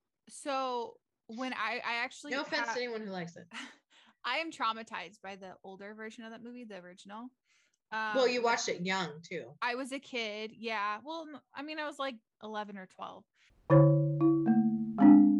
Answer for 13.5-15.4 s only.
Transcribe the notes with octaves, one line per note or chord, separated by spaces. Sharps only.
D3 E4 C5 C#5
E4
A3 A#3
G#3 C4 D4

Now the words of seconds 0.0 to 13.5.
So when I, I actually, no offense ha- to anyone who likes it. I am traumatized by the older version of that movie, the original. Um, well, you watched it young too. I was a kid. Yeah. Well, I mean, I was like 11 or 12,